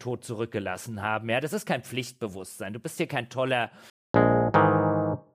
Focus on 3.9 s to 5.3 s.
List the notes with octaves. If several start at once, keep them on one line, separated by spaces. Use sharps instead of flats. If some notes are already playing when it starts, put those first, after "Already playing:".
A#1 G#3
G#2 D#3 E3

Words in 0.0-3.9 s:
tot zurückgelassen haben. Ja, das ist kein Pflichtbewusstsein. Du bist hier kein toller,